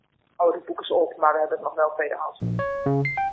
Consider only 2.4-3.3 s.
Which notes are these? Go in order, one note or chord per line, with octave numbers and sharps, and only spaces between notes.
A#1
C#5
C#3
C7
G5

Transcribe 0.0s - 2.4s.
oh, dit boek is op, maar we hebben het nog wel tweedehands.